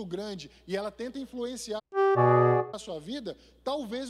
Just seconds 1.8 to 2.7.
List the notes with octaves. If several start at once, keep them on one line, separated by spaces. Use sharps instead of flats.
G4
B2 F#4 G#4 D5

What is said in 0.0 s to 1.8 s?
grande e ela tenta influenciar